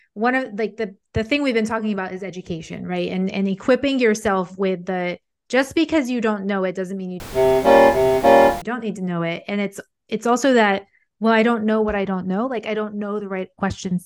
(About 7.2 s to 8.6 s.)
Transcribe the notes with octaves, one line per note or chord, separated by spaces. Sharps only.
C3
G3 A#3 C#4 F4
C3
G3 A#3 C#4 F4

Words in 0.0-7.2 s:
one of like the the thing we've been talking about is education, right? And and equipping yourself with the just because you don't know it doesn't mean you